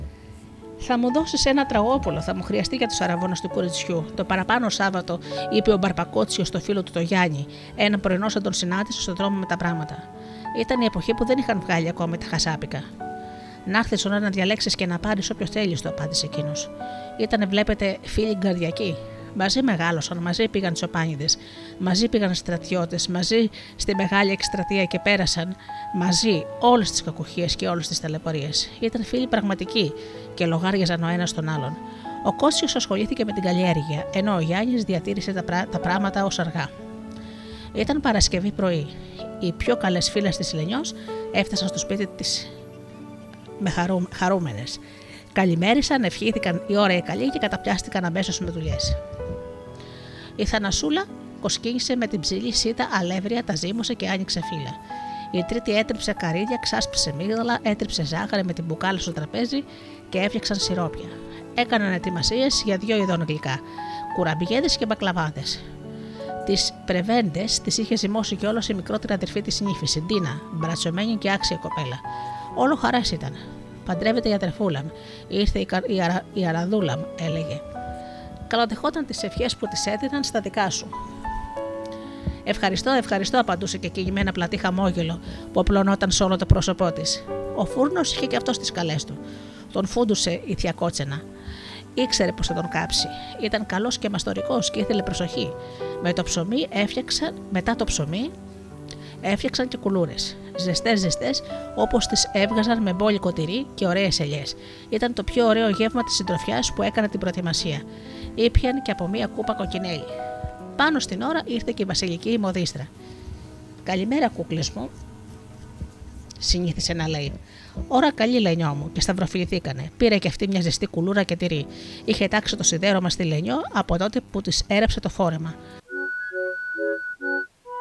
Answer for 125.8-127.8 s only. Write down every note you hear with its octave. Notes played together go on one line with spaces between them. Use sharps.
C#4 F#4 B4 F#6
G#6
F#4 C#5 F#6
E4 G#4 C#5
C#4 F#4 B4 F#6
B4 B5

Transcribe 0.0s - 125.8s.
Θα μου δώσεις ένα τραγόπουλο, θα μου χρειαστεί για τους Αραβώνες του κοριτσιού. Το παραπάνω Σάββατο, είπε ο Μπαρπακότσιος στο φίλο του το Γιάννη, ένα πρωινό σαν τον συνάντησε στον δρόμο με τα πράγματα. Ήταν η εποχή που δεν είχαν βγάλει ακόμη τα χασάπικα. Να έρθεις να διαλέξεις και να πάρεις όποιο θέλεις, το απάντησε εκείνος. Ήταν, βλέπετε, φίλοι γκαρδιακοί, Μαζί μεγάλωσαν, μαζί πήγαν τσοπάνιδες, μαζί πήγαν στρατιώτες, μαζί στη μεγάλη εκστρατεία και πέρασαν μαζί όλες τις κακουχίες και όλες τις ταλαιπωρίες. Ήταν φίλοι πραγματικοί και λογάριαζαν ο ένας τον άλλον. Ο Κώσιο ασχολήθηκε με την καλλιέργεια, ενώ ο Γιάννης διατήρησε τα, τα πράγματα ως αργά. Ήταν Παρασκευή πρωί. Οι πιο καλές φίλες της Λενιός έφτασαν στο σπίτι της με χαρού, χαρούμενες. Καλημέρισαν, ευχήθηκαν η ώρα η καλή και καταπιάστηκαν αμέσως με δουλειές. Η Θανασούλα κοσκίνησε με την ψηλή σίτα αλεύρια, τα ζύμωσε και άνοιξε φύλλα. Η τρίτη έτριψε καρύδια, ξάσπισε μίγδαλα, έτριψε ζάχαρη με την μπουκάλα στο τραπέζι και έφτιαξαν σιρόπια. Έκαναν ετοιμασίες για δύο ειδών γλυκά, κουραμπιέδες και μπακλαβάδες. Τις πρεβέντες τις είχε ζυμώσει κιόλας η μικρότερη αδερφή της νύφης, η Ντίνα, μπρατσωμένη και άξια κοπέλα. Όλο χαράς ήταν. Παντρεύεται η αδερφούλα μου. Ήρθε η, η, αρα... η αραδούλα μου, έλεγε καλοδεχόταν τις ευχές που της έδιναν στα δικά σου. Ευχαριστώ, ευχαριστώ, απαντούσε και εκείνη με ένα πλατή χαμόγελο που απλωνόταν σε όλο το πρόσωπό της. Ο φούρνος είχε και αυτό τι καλέ του. Τον φούντουσε η θεία Κότσενα. Ήξερε πώ θα τον κάψει. Ήταν καλός και μαστορικός και ήθελε προσοχή. Με το ψωμί έφτιαξαν, μετά το ψωμί έφτιαξαν και κουλούρες. Ζεστές, ζεστές, όπως τις έβγαζαν με μπόλικο τυρί και ωραίες ελιές. Ήταν το πιο ωραίο γεύμα της συντροφιάς που έκανε την προετοιμασία ήπιαν και από μία κούπα κοκκινέλι. Πάνω στην ώρα ήρθε και η βασιλική μοδίστρα. Καλημέρα, κούκλες μου, συνήθισε να λέει. Ώρα καλή, Λενιό μου, και σταυροφιληθήκανε. Πήρε και αυτή μια ζεστή κουλούρα και τυρί. Είχε τάξει το σιδέρωμα στη Λενιό από τότε που της έρεψε το φόρεμα.